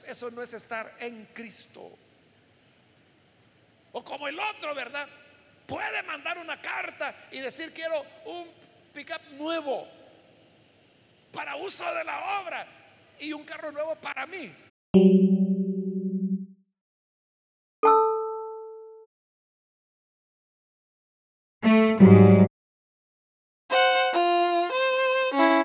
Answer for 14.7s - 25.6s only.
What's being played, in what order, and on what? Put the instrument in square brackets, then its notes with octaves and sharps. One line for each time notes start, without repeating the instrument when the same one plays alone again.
[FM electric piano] F#3 G3
[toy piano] A4 A5 E6
[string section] A3
[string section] G#2 [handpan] F#3 G3
[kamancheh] C5 F#5
F4
C5
C#4 E4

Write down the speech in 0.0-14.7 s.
Eso no es estar en Cristo. O como el otro, ¿verdad? Puede mandar una carta y decir quiero un pickup nuevo para uso de la obra y un carro nuevo para mí,